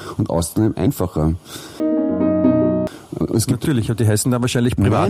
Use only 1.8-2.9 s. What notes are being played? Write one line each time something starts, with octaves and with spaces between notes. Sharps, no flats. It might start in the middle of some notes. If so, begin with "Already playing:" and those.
Already playing: A#3 D#4
A#3
C#4
F#2
D#4
F#2
B2 D#4
F#3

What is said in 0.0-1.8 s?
und außerdem einfacher.